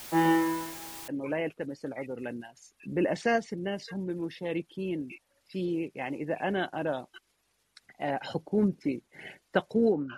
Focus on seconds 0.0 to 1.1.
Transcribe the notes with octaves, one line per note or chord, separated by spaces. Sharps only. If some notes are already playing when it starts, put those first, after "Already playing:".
E3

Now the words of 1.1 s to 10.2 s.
إنه لا يلتمس العذر للناس. بالأساس الناس هم مشاركين في يعني إذا أنا أرى حكومتي تقوم